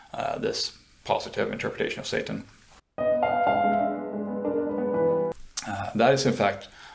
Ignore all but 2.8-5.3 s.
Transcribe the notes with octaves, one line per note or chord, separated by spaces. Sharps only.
B3 D#5
B3
F5
B3
G#3 F5
G#3
E5
D4
B3
G#3
B3
D4 A#4
D4
B4
B3
E3 B4
G3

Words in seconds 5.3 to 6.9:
Uh, that is, in fact,